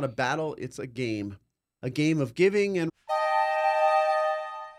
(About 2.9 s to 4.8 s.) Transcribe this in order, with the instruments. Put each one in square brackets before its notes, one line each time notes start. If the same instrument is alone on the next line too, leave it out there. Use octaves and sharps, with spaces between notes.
[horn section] D#5 A5 [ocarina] G5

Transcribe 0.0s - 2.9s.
a battle, it's a game. A game of giving and